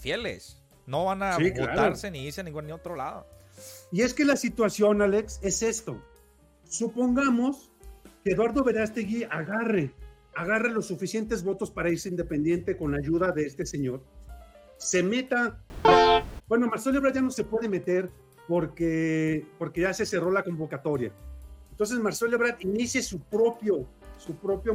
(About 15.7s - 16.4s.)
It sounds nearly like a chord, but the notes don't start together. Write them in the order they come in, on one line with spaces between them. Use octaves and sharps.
A4 F4 C4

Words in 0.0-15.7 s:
fieles. No van a Sí, claro. votarse ni irse a ningún ni otro lado. Y es que la situación, Alex, es esto. Supongamos que Eduardo Verástegui agarre, agarre los suficientes votos para irse independiente con la ayuda de este señor. Se meta,